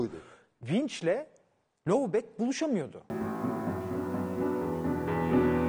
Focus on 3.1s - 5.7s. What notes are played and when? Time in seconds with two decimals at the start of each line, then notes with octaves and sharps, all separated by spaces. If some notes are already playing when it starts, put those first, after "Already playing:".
Already playing: A1 A2 F#3
3.21 A1
3.43 A2 F#3
3.67 F#2
3.90 F#3 B3 D4
4.14 F#2
4.37 F#3 B3 D4
4.61 E2
4.84 B2 F#3 D4
5.07 E2
5.31 B2 F#3 D4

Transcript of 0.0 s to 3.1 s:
Buydu. Vinçle lowbet buluşamıyordu.